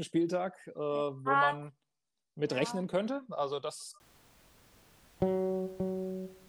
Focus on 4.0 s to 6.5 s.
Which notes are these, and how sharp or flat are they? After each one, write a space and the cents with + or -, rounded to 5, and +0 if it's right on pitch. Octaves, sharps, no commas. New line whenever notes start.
F#3 +25
F#3 +20